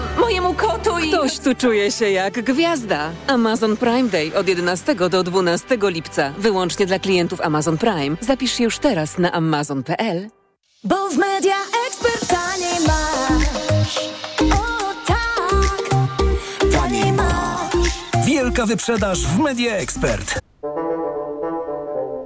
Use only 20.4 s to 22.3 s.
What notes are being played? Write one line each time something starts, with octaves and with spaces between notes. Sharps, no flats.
D3
E3
E3
D3
D3
E3
D3
D3
C3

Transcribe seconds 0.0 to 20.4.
mojemu kotu i... Ktoś tu czuje się jak gwiazda. Amazon Prime Day od 11 do 12 lipca. Wyłącznie dla klientów Amazon Prime. Zapisz się już teraz na amazon.pl. Bo w Media Expert taniej masz. Wielka wyprzedaż w Media Expert.